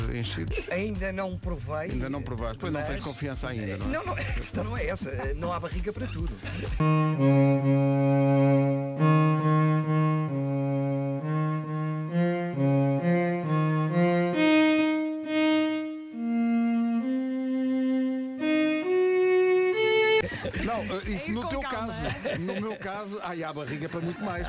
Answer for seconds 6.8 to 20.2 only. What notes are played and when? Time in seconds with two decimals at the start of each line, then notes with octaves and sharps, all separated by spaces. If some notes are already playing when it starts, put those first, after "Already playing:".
Already playing: D#3
7.18 C#3
7.63 C#3
8.98 D#3
9.42 D#3
9.87 D#3
10.32 C#3
11.22 D#3
11.67 D#3
12.12 F3
12.57 C#3
13.02 F3
13.46 D#3
13.91 F3
14.36 D#4
15.26 D#4
16.16 A#3
17.05 C4
18.40 D#4
18.85 F#4
19.75 A4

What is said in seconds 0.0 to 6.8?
eh, enchidos. Ainda não provei. Ainda não provaste. Pois não tens confiança ainda, não é? Não, não, a questão não é essa. Não há barriga para tudo.